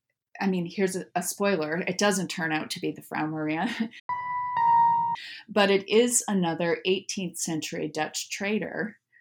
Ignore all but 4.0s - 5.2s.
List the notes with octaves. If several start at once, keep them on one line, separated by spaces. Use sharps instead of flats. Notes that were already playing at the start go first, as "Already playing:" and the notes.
B5
A#5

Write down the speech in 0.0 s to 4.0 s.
I mean, here's a, a, spoiler. It doesn't turn out to be the Frau Maria,